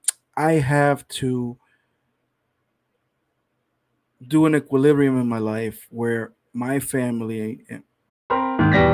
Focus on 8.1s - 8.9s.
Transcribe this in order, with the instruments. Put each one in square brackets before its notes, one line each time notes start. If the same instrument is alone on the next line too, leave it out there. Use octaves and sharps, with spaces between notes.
[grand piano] C4 A#4 B5 C6
G#2 D#3 A#3
E2 B2 G3 A#6 B6